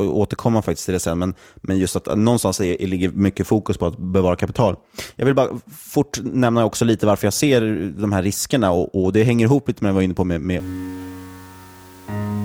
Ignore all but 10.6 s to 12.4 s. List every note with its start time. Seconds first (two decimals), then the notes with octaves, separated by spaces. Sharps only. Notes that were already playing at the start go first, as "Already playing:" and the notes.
Already playing: F#2 F#3
12.08 G#2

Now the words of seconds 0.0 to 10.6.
återkomma faktiskt till det sen, men, men just att någonstans är, ligger mycket fokus på att bevara kapital. Jag vill bara fort nämna också lite varför jag ser de här riskerna och, och det hänger ihop lite med det jag var inne på med, med